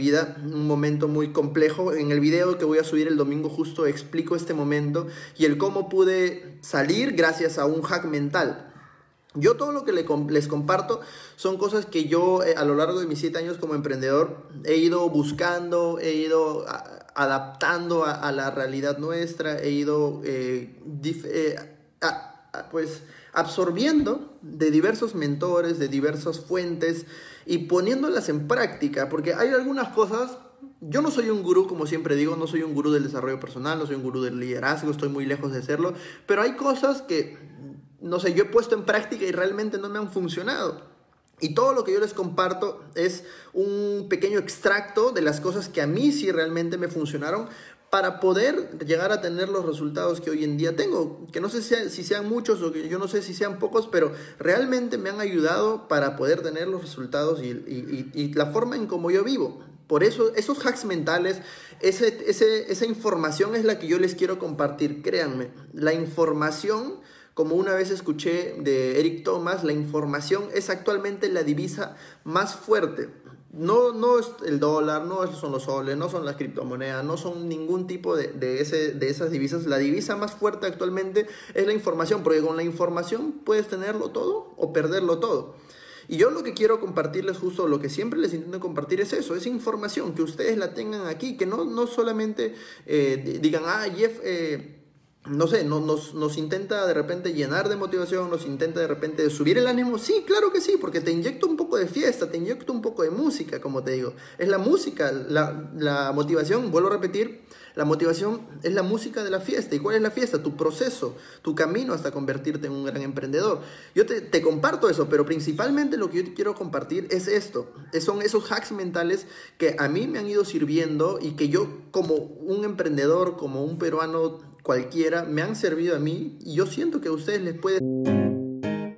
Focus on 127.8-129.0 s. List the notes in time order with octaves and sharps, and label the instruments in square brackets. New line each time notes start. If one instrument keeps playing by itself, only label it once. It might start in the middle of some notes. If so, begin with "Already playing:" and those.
Already playing: [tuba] C3
[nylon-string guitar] G#2 G3 C#4 F4
D#3 G#3 D#4